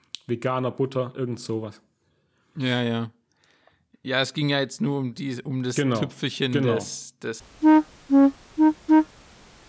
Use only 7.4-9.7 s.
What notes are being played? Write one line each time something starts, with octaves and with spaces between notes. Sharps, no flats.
D#4
C#4
D#4
D#4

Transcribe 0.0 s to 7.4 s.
veganer Butter, irgend sowas. Ja, ja. Ja, es ging ja jetzt nur um die, um das genau, Tüpfelchen genau, des, des,